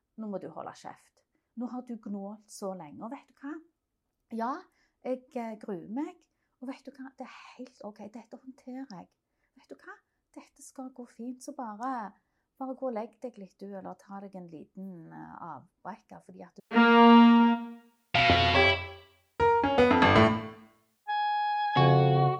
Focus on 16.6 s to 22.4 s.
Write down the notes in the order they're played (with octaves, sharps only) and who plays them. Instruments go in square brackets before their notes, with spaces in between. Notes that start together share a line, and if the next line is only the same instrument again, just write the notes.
[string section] A#3
[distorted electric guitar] B2 [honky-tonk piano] F5 D7
[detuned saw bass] F2
[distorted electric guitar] E4 [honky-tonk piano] G4 C#5
[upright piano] A#4
C#4
B3
F2
G1
A2
[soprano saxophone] G#5
[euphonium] F2 [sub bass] C#3 [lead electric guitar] F#4